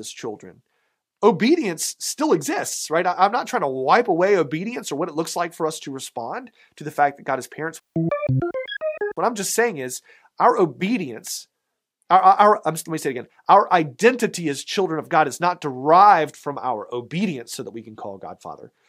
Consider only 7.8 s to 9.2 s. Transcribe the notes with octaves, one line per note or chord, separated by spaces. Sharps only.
E3
D5
C3
F4
C5
G#6
D#5
G#4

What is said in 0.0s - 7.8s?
as children. Obedience still exists, right? I, am not trying to wipe away obedience or what it looks like for us to respond to the fact that God is parents.